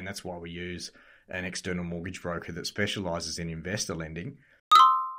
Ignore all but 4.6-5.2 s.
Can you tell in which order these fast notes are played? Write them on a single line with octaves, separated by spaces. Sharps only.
D#6 E6 C6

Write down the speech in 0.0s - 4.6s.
And that's why we use an external mortgage broker that specialises in investor lending